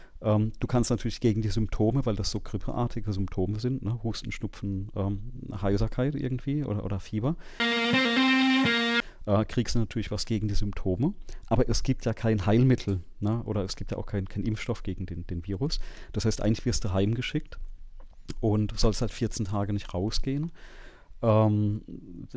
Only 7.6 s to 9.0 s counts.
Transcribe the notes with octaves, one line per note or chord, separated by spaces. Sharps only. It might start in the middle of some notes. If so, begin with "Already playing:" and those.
Already playing: A#3
C4
A#3
C4
A#3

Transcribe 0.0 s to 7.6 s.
ähm, du kannst natürlich gegen die Symptome, weil das so grippeartige Symptome sind, ne? Husten, Schnupfen, ähm, Heiserkeit irgendwie oder, oder Fieber,